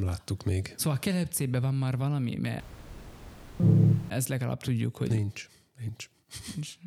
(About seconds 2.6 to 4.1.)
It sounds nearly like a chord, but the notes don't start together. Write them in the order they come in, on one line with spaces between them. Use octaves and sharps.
F3 A2 D3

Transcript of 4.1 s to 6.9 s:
ez legalább tudjuk, hogy Nincs. Nincs. nincs.